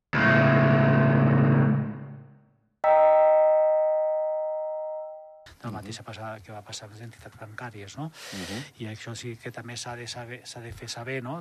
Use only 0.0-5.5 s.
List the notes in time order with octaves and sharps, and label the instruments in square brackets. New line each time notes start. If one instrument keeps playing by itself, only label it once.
[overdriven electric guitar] C#2 A2
[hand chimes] D#5 G5 A#5 E6 B6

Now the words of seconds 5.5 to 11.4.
del mateix passada que va passar amb les entitats bancàries, no? Mhm. I això sí que també s'ha de, saber, s'ha de fer saber no?